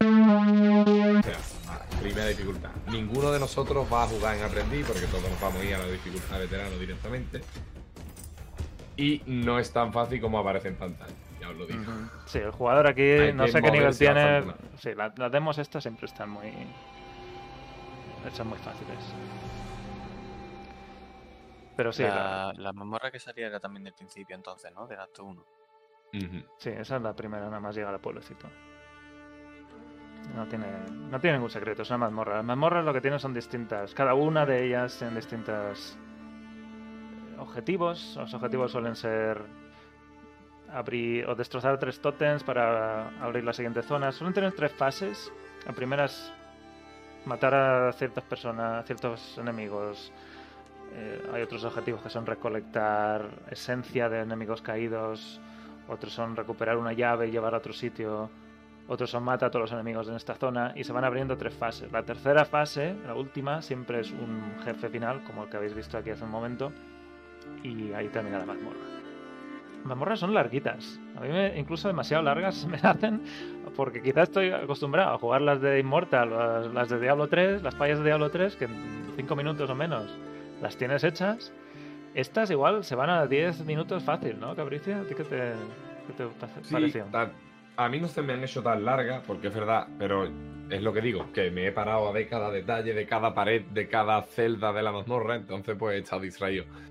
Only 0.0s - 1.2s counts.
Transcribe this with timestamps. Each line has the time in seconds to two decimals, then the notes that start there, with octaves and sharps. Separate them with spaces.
0.01 A3
0.29 G#3
0.86 G#3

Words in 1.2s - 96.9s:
sea, primera dificultad. Ninguno de nosotros va a jugar en aprendiz porque todos nos vamos a ir a la dificultad veterano directamente. Y no es tan fácil como aparece en pantalla, ya os lo digo. Ujú. Sí, el jugador aquí Hay no sé qué nivel tiene. Sí, la- las demos estas siempre están muy. Son muy fáciles. Pero sí, la- la, la mazmorra que salía era también del principio, entonces, ¿no? Del acto 1. Ujú. sí, esa es la primera, nada más llegar al pueblecito. No tiene, no tiene ningún secreto, es una mazmorra. Las mazmorras lo que tienen son distintas. Cada una de ellas tiene distintos objetivos. Los objetivos suelen ser abrir o destrozar tres tótems para abrir la siguiente zona. Suelen tener tres fases. La primera es matar a ciertas personas, a ciertos enemigos. Eh, hay otros objetivos que son recolectar esencia de enemigos caídos. Otros son recuperar una llave y llevar a otro sitio. Otros son mata a todos los enemigos en esta zona. Y se van abriendo tres fases. La tercera fase, la última, siempre es un jefe final, como el que habéis visto aquí hace un momento. Y ahí termina la mazmorra. Mazmorras son larguitas. A mí me- incluso demasiado largas me hacen porque quizás estoy acostumbrado a jugar las de Immortal, las, las de Diablo 3, las fallas de Diablo 3, que en 5 minutos o menos las tienes hechas. Estas igual se van a 10 minutos fácil, ¿no, Cabricia? ¿A ti qué te, qué te Sí, pareció? tan- a mí no se me han hecho tan largas, porque es verdad, pero es lo que digo, que me he parado a ver cada detalle de cada pared, de cada celda de la mazmorra, entonces pues he estado distraído.